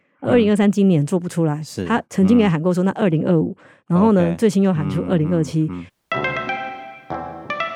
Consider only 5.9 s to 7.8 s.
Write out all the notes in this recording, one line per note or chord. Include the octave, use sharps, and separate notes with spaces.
D2 C3 G3 C4 E5
C5
E5
G5
E2 E3 A3 C4
D5
E5